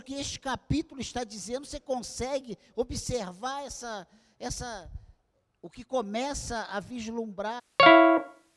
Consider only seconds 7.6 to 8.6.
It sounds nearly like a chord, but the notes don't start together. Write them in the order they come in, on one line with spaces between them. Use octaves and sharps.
C#5 F5 E4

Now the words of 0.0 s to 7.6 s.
o que este capítulo está dizendo, você consegue observar essa, essa o que começa a vislumbrar